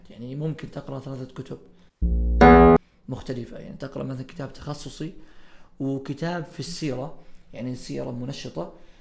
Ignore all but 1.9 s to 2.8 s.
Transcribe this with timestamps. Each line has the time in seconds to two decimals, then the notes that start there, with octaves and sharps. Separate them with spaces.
2.02 A#1
2.41 E2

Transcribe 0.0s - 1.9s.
يعني ممكن تقرأ ثلاثة كتب